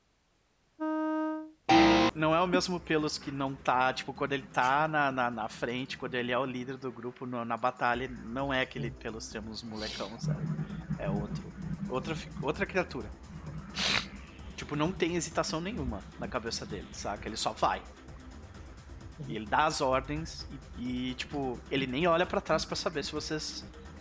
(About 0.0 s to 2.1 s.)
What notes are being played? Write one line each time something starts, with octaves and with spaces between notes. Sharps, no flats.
D#4
C2 A#2 F3 E4 G5